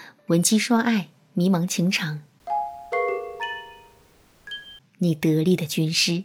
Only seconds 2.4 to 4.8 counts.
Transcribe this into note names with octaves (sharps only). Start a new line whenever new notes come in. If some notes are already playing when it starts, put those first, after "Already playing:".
F5 G#5
G#4 A#4 B4 F5 C#6 C7
G4
A#5 A6 D#7 F#7
G#6 G7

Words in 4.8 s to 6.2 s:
你得力的军师。